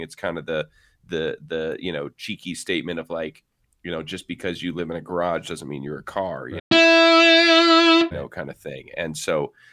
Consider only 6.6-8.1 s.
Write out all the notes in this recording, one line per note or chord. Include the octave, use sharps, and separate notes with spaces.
E4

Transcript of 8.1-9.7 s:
know, kind of thing. And so